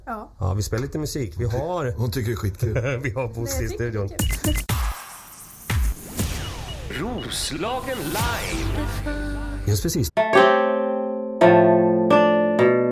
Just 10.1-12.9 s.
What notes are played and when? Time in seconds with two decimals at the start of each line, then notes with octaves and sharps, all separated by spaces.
10.17 A3
10.33 C4 G4 C#5
11.41 A2 F3 A3
12.10 D4 D5
12.59 B2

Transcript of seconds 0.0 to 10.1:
Ja. Ja, vi spelar lite musik. Vi har, Hon tycker det är skitkul. vi har Bosse i jag tycker det är studion. Roslagen live. Just precis.